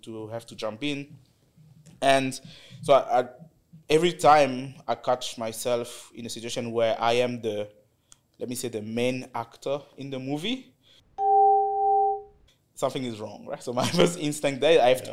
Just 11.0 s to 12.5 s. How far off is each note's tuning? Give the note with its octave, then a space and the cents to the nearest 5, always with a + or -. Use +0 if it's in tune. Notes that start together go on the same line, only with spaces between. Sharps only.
G#4 -5 G5 +0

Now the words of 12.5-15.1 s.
something is wrong, right? So my first instinct there, I have, yeah.